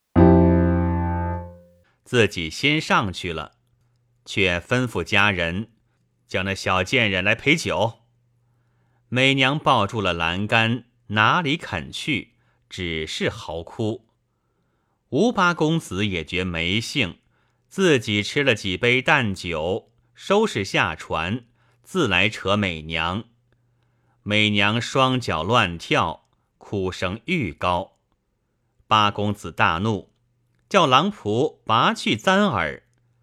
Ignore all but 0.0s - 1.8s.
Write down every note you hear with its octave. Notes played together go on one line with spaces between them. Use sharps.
F2 E4 G4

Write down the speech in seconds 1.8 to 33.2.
自己先上去了，却吩咐家人叫那小贱人来陪酒。美娘抱住了栏杆。哪里肯去？只是嚎哭。吴八公子也觉没兴，自己吃了几杯淡酒，收拾下船，自来扯美娘。美娘双脚乱跳，哭声愈高。八公子大怒，叫郎仆拔去簪耳。